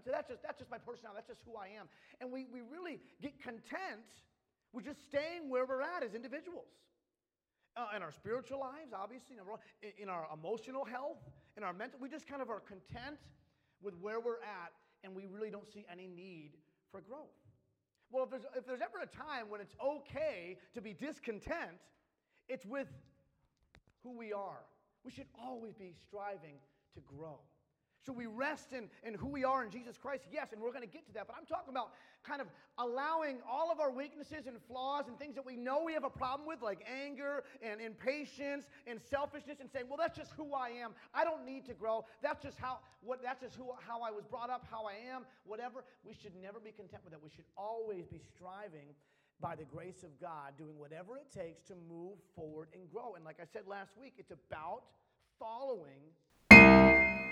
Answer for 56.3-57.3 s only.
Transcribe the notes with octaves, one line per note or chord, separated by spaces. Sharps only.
C2 C7 D#7